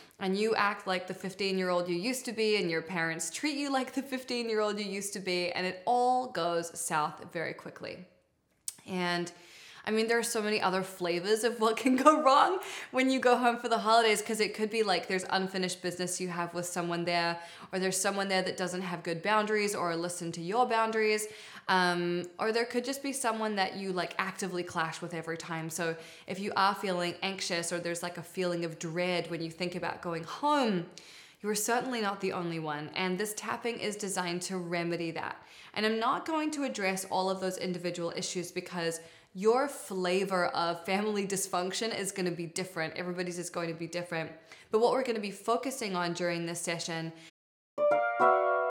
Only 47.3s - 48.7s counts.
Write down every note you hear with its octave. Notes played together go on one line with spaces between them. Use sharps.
D5
A#4 F5
F#4 B4 E5 F5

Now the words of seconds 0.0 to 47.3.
And you act like the 15 year old you used to be, and your parents treat you like the 15 year old you used to be, and it all goes south very quickly. And I mean, there are so many other flavors of what can go wrong when you go home for the holidays because it could be like there's unfinished business you have with someone there, or there's someone there that doesn't have good boundaries or listen to your boundaries, um, or there could just be someone that you like actively clash with every time. So if you are feeling anxious or there's like a feeling of dread when you think about going home, you are certainly not the only one, and this tapping is designed to remedy that. And I'm not going to address all of those individual issues because your flavor of family dysfunction is going to be different. Everybody's is going to be different. But what we're going to be focusing on during this session